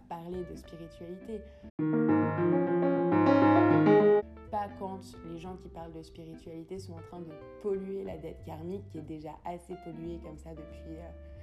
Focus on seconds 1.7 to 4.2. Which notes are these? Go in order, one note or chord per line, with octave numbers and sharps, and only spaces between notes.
D#3
A#3
G#2
D#3
F3
C#4
F3
C#4
F3
G#2
C#4
G#2
F4
D#3
G#3
G#3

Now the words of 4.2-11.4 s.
Pas quand les gens qui parlent de spiritualité sont en train de polluer la dette karmique, qui est déjà assez polluée comme ça depuis euh,